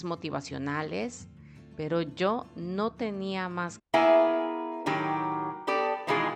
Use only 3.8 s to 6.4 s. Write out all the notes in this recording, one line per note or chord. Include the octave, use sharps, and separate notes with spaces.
A#3 B3 E4 G#4 E5 G#5
A2 D#3 F#3 G4
B3 G4 A4 D5
B2 D#3 E3 G#3 F4 G#4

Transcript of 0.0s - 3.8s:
motivacionales, pero yo no tenía más